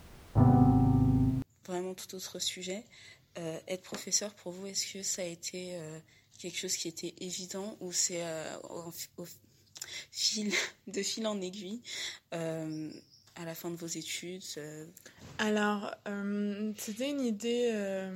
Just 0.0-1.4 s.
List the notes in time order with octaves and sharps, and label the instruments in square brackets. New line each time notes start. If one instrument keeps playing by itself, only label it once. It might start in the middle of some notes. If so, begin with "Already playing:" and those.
[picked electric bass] G#1 C3 B3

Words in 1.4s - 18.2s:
vraiment tout autre sujet, être professeur pour vous, est-ce que ça a été quelque chose qui était évident ou c'est au, fil de fil en aiguille à la fin de vos études Alors, c'était une idée